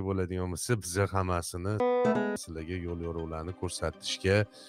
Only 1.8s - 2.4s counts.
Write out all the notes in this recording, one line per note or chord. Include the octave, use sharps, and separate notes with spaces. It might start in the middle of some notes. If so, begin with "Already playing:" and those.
Already playing: B3
A3
G#3